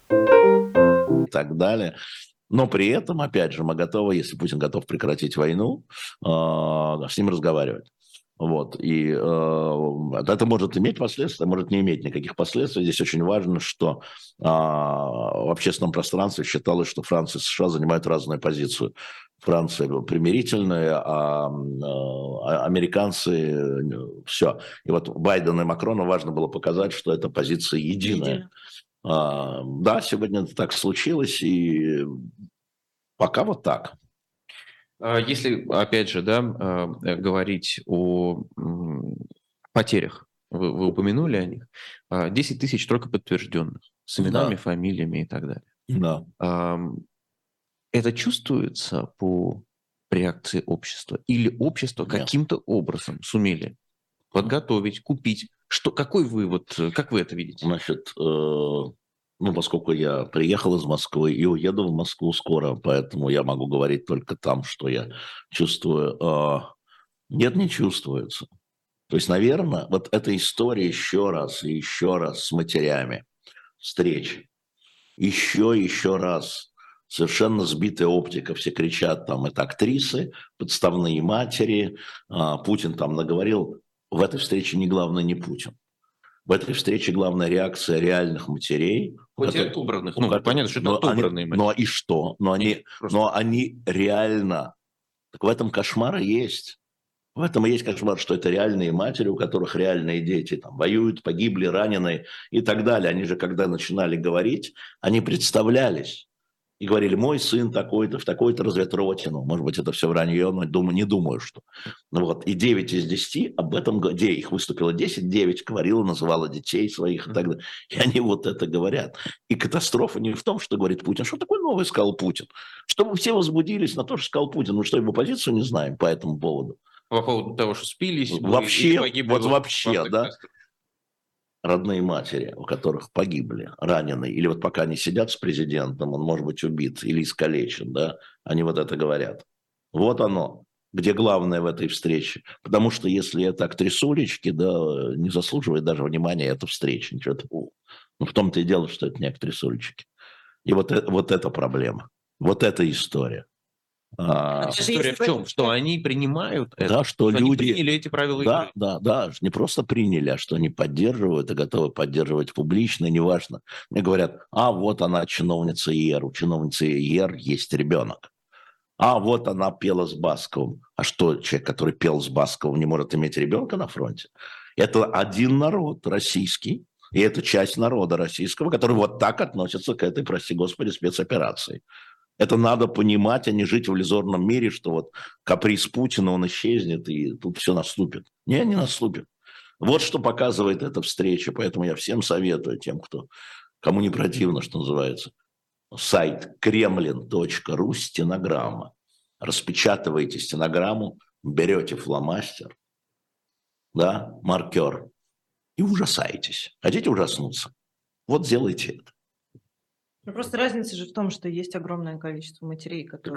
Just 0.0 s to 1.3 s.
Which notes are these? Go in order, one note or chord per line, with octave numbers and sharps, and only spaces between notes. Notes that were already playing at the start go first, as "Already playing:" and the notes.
A2 C5
C5
A#4
G3
F2 C5
C3 E3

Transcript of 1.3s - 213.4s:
так далее. Но при этом, опять же, мы готовы, если Путин готов прекратить войну, э, с ним разговаривать. Вот. И э, это может иметь последствия, может не иметь никаких последствий. Здесь очень важно, что э, в общественном пространстве считалось, что Франция и США занимают разную позицию. Франция примирительная, а, а американцы все. И вот Байдену и Макрону важно было показать, что эта позиция единая. А, да, сегодня это так случилось, и пока вот так. А если, опять же, да, а, говорить о потерях, вы, вы упомянули о них, 10 а, тысяч только подтвержденных, с именами, да. фамилиями и так далее. Да. Это чувствуется по реакции общества? Или общество Нет. каким-то образом сумели подготовить, купить? Что, какой вывод, как вы это видите? Значит, э, ну, поскольку я приехал из Москвы и уеду в Москву скоро, поэтому я могу говорить только там, что я чувствую. А, нет, не чувствуется. То есть, наверное, вот эта история еще раз и еще раз с матерями встреч, еще еще раз совершенно сбитая оптика, все кричат там, это актрисы, подставные матери, а, Путин там наговорил, в этой встрече не главное не Путин. В этой встрече главная реакция реальных матерей. Хоть которые, отобранных. Ну, которые, понятно, что это отобранные они, Ну, и что? Но они, но они реально... Так в этом кошмар есть. В этом и есть кошмар, что это реальные матери, у которых реальные дети там воюют, погибли, ранены и так далее. Они же, когда начинали говорить, они представлялись и говорили, мой сын такой-то, в такой-то разведротину. Может быть, это все вранье, но думаю, не думаю, что. Ну вот, и 9 из 10 об этом, где их выступило 10, 9 говорила, называла детей своих и так далее. И они вот это говорят. И катастрофа не в том, что говорит Путин. Что такое новый сказал Путин? Чтобы все возбудились на то, что сказал Путин. Ну что, его позицию не знаем по этому поводу. По поводу того, что спились. Вообще, вот вообще, да родные матери, у которых погибли, ранены, или вот пока они сидят с президентом, он может быть убит или искалечен, да, они вот это говорят. Вот оно, где главное в этой встрече. Потому что если это актрисулечки, да, не заслуживает даже внимания эта встреча, ничего такого. Ну, в том-то и дело, что это не актрисулечки. И вот, это, вот эта проблема, вот эта история. А, история в чем? Что они принимают это? Да, что, что люди... Они приняли эти правила да, игры. Да, да, не просто приняли, а что они поддерживают и готовы поддерживать публично, неважно. Мне говорят, а вот она чиновница ЕР, у чиновницы ЕР есть ребенок. А вот она пела с Басковым. А что, человек, который пел с Басковым, не может иметь ребенка на фронте? Это один народ российский, и это часть народа российского, который вот так относится к этой, прости господи, спецоперации. Это надо понимать, а не жить в иллюзорном мире, что вот каприз Путина, он исчезнет, и тут все наступит. Не, не наступит. Вот что показывает эта встреча. Поэтому я всем советую, тем, кто, кому не противно, что называется, сайт kremlin.ru, стенограмма. Распечатываете стенограмму, берете фломастер, да, маркер, и ужасаетесь. Хотите ужаснуться? Вот сделайте это. Ну, просто разница же в том, что есть огромное количество матерей, которые...